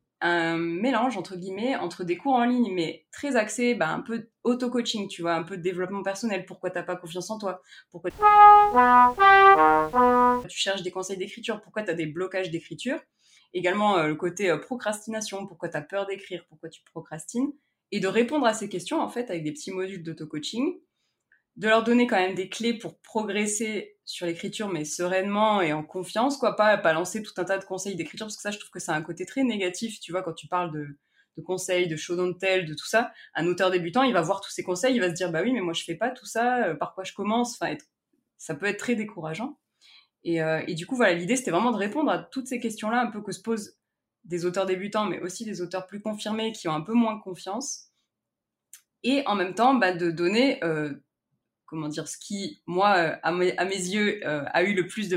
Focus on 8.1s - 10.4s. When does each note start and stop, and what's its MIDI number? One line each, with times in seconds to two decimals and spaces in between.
8.21 8.66 68
8.73 9.05 59
9.20 9.49 67
9.55 9.82 51
9.94 10.34 59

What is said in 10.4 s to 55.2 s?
tu cherches des conseils d'écriture, pourquoi tu as des blocages d'écriture, également euh, le côté euh, procrastination, pourquoi tu as peur d'écrire, pourquoi tu procrastines? Et de répondre à ces questions en fait avec des petits modules d'auto-coaching de leur donner quand même des clés pour progresser sur l'écriture, mais sereinement et en confiance, quoi, pas, pas lancer tout un tas de conseils d'écriture, parce que ça, je trouve que c'est un côté très négatif, tu vois, quand tu parles de, de conseils, de show don't tell, de tout ça. Un auteur débutant, il va voir tous ces conseils, il va se dire, bah oui, mais moi, je fais pas tout ça, euh, par quoi je commence, enfin, ça peut être très décourageant. Et, euh, et du coup, voilà, l'idée, c'était vraiment de répondre à toutes ces questions-là, un peu que se posent des auteurs débutants, mais aussi des auteurs plus confirmés qui ont un peu moins confiance. Et en même temps, bah, de donner euh, comment dire, ce qui, moi, euh, à mes, yeux, euh, a eu le plus de